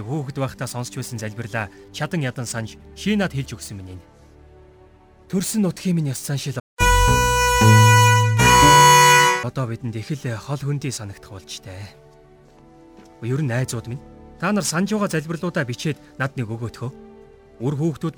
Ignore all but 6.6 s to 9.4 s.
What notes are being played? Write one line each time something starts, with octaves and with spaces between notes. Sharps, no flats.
F#1 B4
B1
A2
B1 F#3 B4
D3